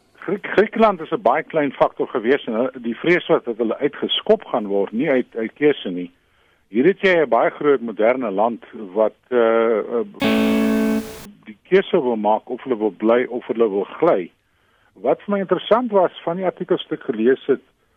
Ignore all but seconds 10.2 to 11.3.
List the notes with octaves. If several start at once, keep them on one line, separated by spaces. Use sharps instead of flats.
A3 C#4